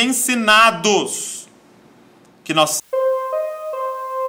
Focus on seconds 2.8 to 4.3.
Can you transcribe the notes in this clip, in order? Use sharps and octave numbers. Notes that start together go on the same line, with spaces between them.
C5
D#5
C5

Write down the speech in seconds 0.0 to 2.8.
ensinados que nós